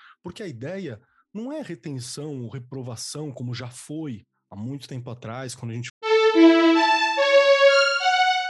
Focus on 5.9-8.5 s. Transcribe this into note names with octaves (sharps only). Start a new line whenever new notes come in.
A4
E4
A5
C#5
F6
F#5